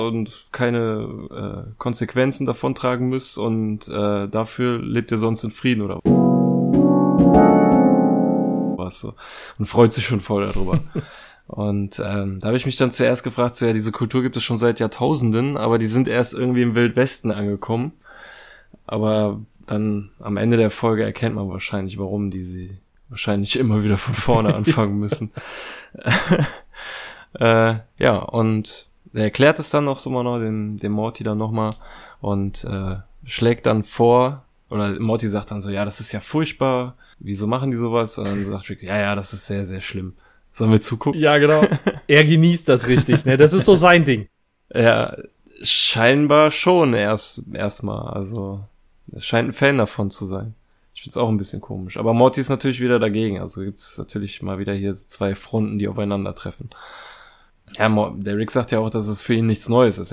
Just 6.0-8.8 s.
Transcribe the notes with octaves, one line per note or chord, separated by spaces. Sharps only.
C#3 F#3 A#3 B3 E4 G#4
F#3 C#4 D4 F#4
F3 A#3 B3 C#4
G#3 D4 A4 D#5 F#5
C4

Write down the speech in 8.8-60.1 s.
was so und freut sich schon voll darüber. Und ähm, da habe ich mich dann zuerst gefragt, so ja, diese Kultur gibt es schon seit Jahrtausenden, aber die sind erst irgendwie im Wildwesten angekommen. Aber dann am Ende der Folge erkennt man wahrscheinlich, warum die sie wahrscheinlich immer wieder von vorne anfangen müssen. äh, ja, und er erklärt es dann noch so mal noch, dem, dem Morty dann nochmal und äh, schlägt dann vor, oder Morty sagt dann so, ja, das ist ja furchtbar, wieso machen die sowas? Und dann sagt Rick, ja, ja, das ist sehr, sehr schlimm. Sollen wir zugucken? Ja, genau. er genießt das richtig, ne? Das ist so sein Ding. Ja, scheinbar schon erst erstmal. Also es scheint ein Fan davon zu sein. Ich find's auch ein bisschen komisch. Aber Morty ist natürlich wieder dagegen. Also gibt's natürlich mal wieder hier so zwei Fronten, die aufeinandertreffen. Ja, der Rick sagt ja auch, dass es für ihn nichts Neues ist.